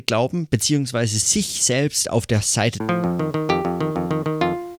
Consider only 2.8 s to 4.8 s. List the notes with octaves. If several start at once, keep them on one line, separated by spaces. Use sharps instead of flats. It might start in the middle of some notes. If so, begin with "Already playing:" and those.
Already playing: A2
F3
F2
D#3
D#3
F2 G4
F2
D#3
F2
D#3
D#3
F2 F4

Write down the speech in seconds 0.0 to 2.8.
glauben, beziehungsweise sich selbst auf der Seite